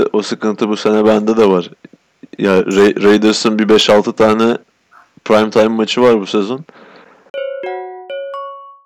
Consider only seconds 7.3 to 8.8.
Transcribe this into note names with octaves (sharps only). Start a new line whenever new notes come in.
C5 C#5
F#4 F#5
C#5
C#6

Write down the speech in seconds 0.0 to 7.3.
tabii. o sıkıntı bu sene bende de var. Ya Ra- Raiders'ın bir 5-6 tane prime time maçı var bu sezon.